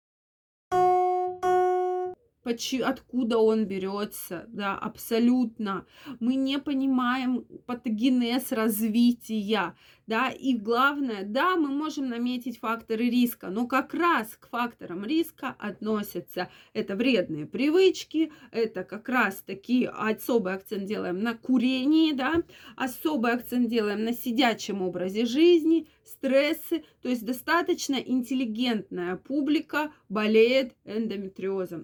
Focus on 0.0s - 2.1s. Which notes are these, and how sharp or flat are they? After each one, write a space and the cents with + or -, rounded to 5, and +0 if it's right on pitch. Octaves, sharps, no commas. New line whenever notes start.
F#4 -30
F#4 -25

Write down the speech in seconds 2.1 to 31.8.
откуда он берется, да, абсолютно. Мы не понимаем патогенез развития, да, и главное, да, мы можем наметить факторы риска, но как раз к факторам риска относятся это вредные привычки, это как раз таки особый акцент делаем на курении, да, особый акцент делаем на сидячем образе жизни, стрессы, то есть достаточно интеллигентная публика болеет эндометриозом